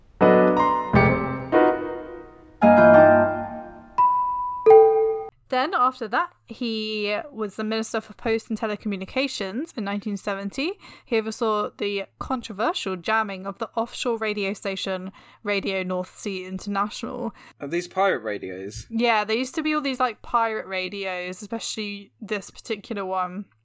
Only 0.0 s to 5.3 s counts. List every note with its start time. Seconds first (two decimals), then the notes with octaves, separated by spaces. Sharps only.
0.21 F#3 B3 D4 A4 B4 D#5
0.57 A#5 C6
0.93 F1 G#3 G4 C#7
1.08 C4
1.52 D#4 F4 F#4 A#4 B4
2.61 G2 A#3 D#5 F5 G#5
2.77 E3 F4 G6
2.94 D#4 G5 A5 D6
3.98 B5
4.66 A4 G5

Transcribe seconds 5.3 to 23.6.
Then, after that, he was the Minister for Post and Telecommunications in 1970. He oversaw the controversial jamming of the offshore radio station Radio North Sea International. Are these pirate radios? Yeah, there used to be all these like pirate radios, especially this particular one